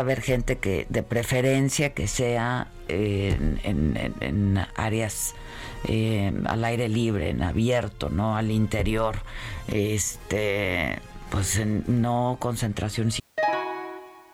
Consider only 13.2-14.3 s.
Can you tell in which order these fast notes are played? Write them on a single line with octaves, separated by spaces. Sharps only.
D#5 G#5 E4 F#4